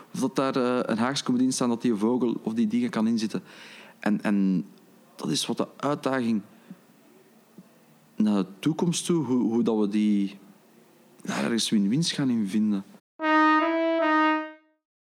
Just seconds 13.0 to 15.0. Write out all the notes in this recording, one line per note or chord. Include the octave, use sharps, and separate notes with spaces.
D#4
E4
D#4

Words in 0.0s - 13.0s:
Of dat daar uh, een haagse moet instaan dat die vogel of die dingen kan inzitten. En, en dat is wat de uitdaging naar de toekomst toe, hoe, hoe dat we die daar ergens win-wins gaan in vinden.